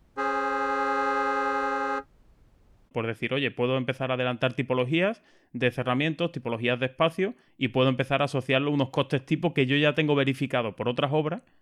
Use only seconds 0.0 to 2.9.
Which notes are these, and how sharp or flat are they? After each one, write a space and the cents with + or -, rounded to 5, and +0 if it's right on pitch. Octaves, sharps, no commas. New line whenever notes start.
C#4 -25 G#4 +0 C5 +0